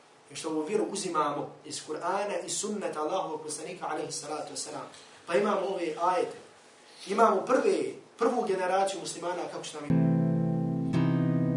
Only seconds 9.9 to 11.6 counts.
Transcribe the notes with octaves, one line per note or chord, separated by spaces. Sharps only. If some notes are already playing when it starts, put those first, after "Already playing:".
Already playing: C3 E3 A3 C4
C3 E3 B3 D#4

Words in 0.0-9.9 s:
i što ovu vjeru uzimamo iz Kur'ana i sunnata Allahu poslanika alaihi salatu wasalam. Pa imamo ove ajete. Imamo prve, prvu generaciju muslimana, kako će nam